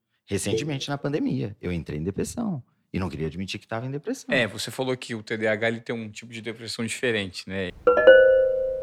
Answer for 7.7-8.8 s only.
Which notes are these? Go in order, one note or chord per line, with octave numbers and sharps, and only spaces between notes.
B4
D#5
C5